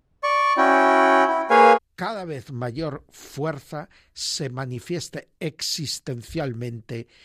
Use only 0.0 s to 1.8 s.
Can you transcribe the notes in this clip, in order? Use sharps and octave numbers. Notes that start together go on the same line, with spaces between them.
D5 C#6
C#4 E4 F#4 G5
E4
A#3 G#4 B4 C#5 F5 G#5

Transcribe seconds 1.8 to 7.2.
cada vez mayor fuerza, se manifieste existencialmente